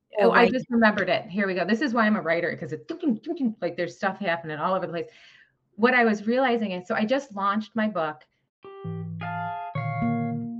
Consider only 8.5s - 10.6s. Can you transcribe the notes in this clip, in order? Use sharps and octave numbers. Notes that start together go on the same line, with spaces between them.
G4
G#2 E3
G#4 F5 A5
A#2 D3 D#3 C#5 F5
A#3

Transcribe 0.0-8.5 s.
Oh, I just remembered it. Here we go. This is why I'm a writer because it's like there's stuff happening all over the place. What I was realizing is, so I just launched my book